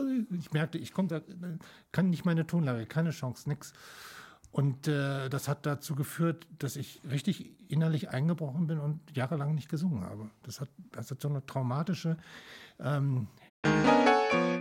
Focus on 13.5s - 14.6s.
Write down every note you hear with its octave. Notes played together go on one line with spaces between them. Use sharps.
D2 D#3 G#3
B3 C#4 D4 A#4 D#5 G#5
A4 C#5 F#5 G#5
F3 B3 C#5 D7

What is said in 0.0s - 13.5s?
Ich merkte, ich komme da, kann nicht meine Tonlage, keine Chance, nix. Und äh, das hat dazu geführt, dass ich richtig innerlich eingebrochen bin und jahrelang nicht gesungen habe. Das hat, das hat so eine traumatische, ähm,